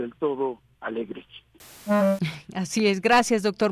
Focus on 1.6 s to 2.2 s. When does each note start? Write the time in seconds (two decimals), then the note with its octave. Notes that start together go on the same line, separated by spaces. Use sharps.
1.89 G#3
2.01 G3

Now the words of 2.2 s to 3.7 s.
Así es. Gracias, doctor.